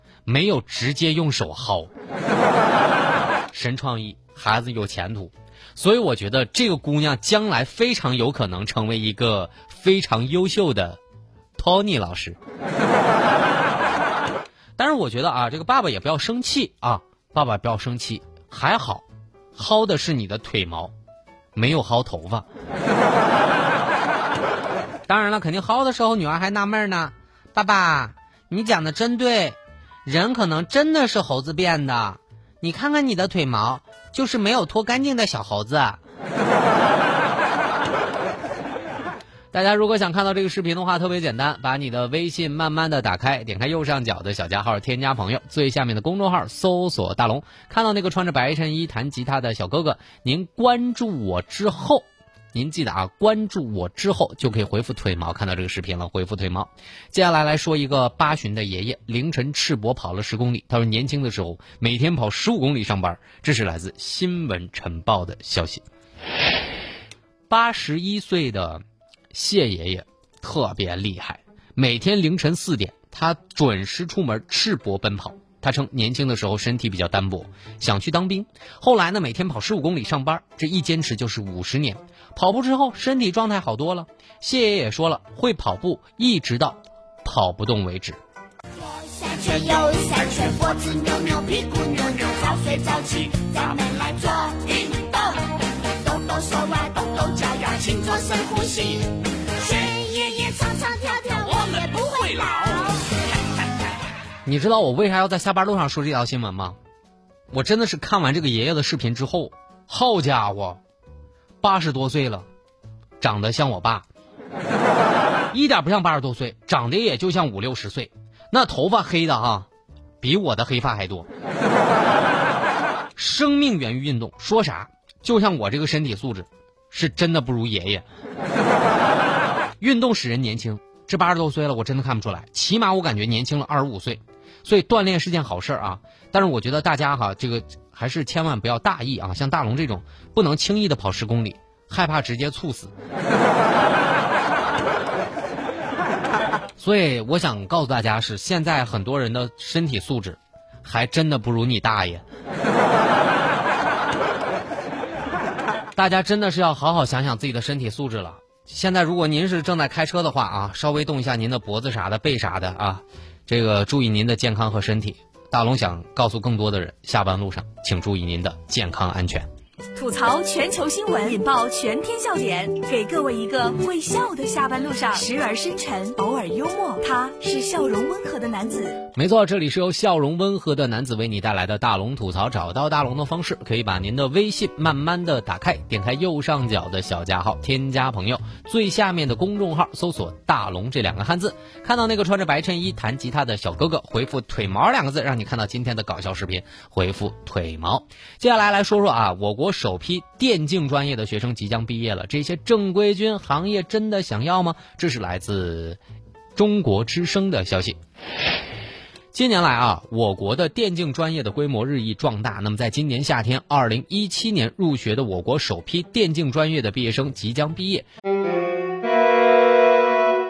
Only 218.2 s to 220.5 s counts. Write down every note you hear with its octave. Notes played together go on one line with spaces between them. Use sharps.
G3
F3 F#4
A#3 F#4 B4 E5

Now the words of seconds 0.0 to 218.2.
没有直接用手薅。神创意，孩子有前途，所以我觉得这个姑娘将来非常有可能成为一个非常优秀的 Tony 老师。但是我觉得啊，这个爸爸也不要生气啊，爸爸不要生气。还好，薅的是你的腿毛，没有薅头发。当然了，肯定薅的时候，女儿还纳闷呢。爸爸，你讲的真对，人可能真的是猴子变的。你看看你的腿毛，就是没有脱干净的小猴子。大家如果想看到这个视频的话，特别简单，把你的微信慢慢的打开，点开右上角的小加号，添加朋友，最下面的公众号搜索大龙，看到那个穿着白衬衣弹吉他的小哥哥，您关注我之后，您记得啊，关注我之后就可以回复腿毛看到这个视频了，回复腿毛。接下来来说一个八旬的爷爷，凌晨赤膊跑了十公里，他说年轻的时候每天跑十五公里上班，这是来自新闻晨报的消息。八十一岁的。谢爷爷特别厉害，每天凌晨四点，他准时出门赤膊奔跑。他称年轻的时候身体比较单薄，想去当兵。后来呢，每天跑十五公里上班，这一坚持就是五十年。跑步之后，身体状态好多了。谢爷爷说了，会跑步一直到跑不动为止。左三圈，右三圈，脖子扭扭，屁股扭扭，早睡早起，咱们来做运动，动动手腕，深呼吸，爷爷也唱唱跳跳，我们不会老。你知道我为啥要在下班路上说这条新闻吗？我真的是看完这个爷爷的视频之后，好家伙，八十多岁了，长得像我爸，一点不像八十多岁，长得也就像五六十岁，那头发黑的哈，比我的黑发还多。生命源于运动，说啥？就像我这个身体素质，是真的不如爷爷。运动使人年轻，这八十多岁了，我真的看不出来，起码我感觉年轻了二十五岁。所以锻炼是件好事啊，但是我觉得大家哈，这个还是千万不要大意啊。像大龙这种，不能轻易的跑十公里，害怕直接猝死。所以我想告诉大家是，现在很多人的身体素质，还真的不如你大爷。大家真的是要好好想想自己的身体素质了。现在如果您是正在开车的话啊，稍微动一下您的脖子啥的、背啥的啊。这个注意您的健康和身体，大龙想告诉更多的人，下班路上请注意您的健康安全。吐槽全球新闻，引爆全天笑点，给各位一个会笑的下班路上，时而深沉，偶尔幽默，他是笑容温和的男子。没错，这里是由笑容温和的男子为你带来的大龙吐槽。找到大龙的方式，可以把您的微信慢慢的打开，点开右上角的小加号，添加朋友，最下面的公众号搜索“大龙”这两个汉字，看到那个穿着白衬衣弹吉他的小哥哥，回复“腿毛”两个字，让你看到今天的搞笑视频。回复“腿毛”。接下来来说说啊，我国首首批电竞专业的学生即将毕业了，这些正规军行业真的想要吗？这是来自中国之声的消息。近年来啊，我国的电竞专业的规模日益壮大。那么，在今年夏天，二零一七年入学的我国首批电竞专业的毕业生即将毕业。